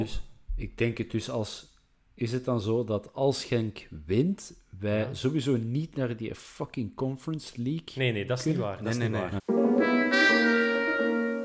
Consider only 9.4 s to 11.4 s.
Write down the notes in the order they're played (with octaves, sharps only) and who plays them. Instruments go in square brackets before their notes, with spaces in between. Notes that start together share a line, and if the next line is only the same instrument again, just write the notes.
[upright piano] G3 A#3
C#4
G#3 B3
C#4
[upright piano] B3 D#4 [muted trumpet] E4
[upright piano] C#4 [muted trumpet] G4
[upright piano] D#4
A#3 C#4
[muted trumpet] A#4
[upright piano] C#4
D#4
A#3 C#4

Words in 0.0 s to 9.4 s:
Dus ik denk het dus als... Is het dan zo dat als Genk wint, wij Ja. sowieso niet naar die fucking Conference League... Nee, nee, dat is niet waar. Dat is Nee, niet nee, waar.